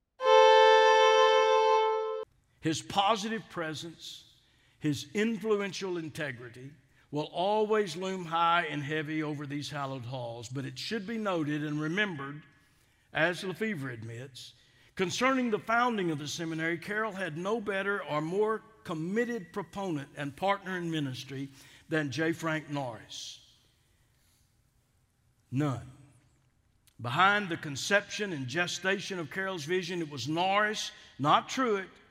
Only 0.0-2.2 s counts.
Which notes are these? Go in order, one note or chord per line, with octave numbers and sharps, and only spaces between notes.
A4 C5